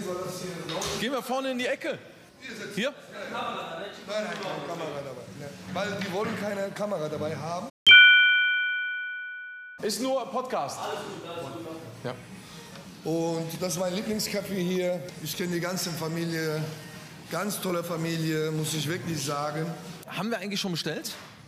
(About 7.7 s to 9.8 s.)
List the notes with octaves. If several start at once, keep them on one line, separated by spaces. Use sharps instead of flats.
F#6 D7 G7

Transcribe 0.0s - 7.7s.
soll das hier laufen. Gehen wir vorne in die Ecke. Hier? Nein, nein, keine Kamera dabei. Ne. Weil die wollen keine Kamera dabei haben.